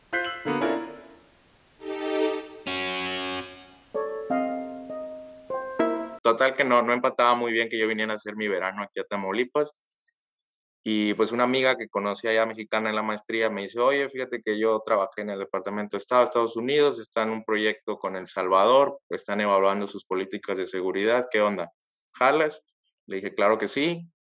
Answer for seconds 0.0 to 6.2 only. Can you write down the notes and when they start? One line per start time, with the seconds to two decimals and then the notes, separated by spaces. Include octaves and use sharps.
0.13 F4 C5 F#6 G6 B6 C7
0.24 E6 F#7
0.45 D3 A#3 B3 F#4
0.61 C#4 D4 E4 F4 A#4 D5
1.78 D#4 G4 A4
2.67 C#4 F#4
3.95 A4 C#5 D5
4.30 C4 D#5 F5
4.90 D#5
5.50 C5 G5
5.79 A#3 E4 E5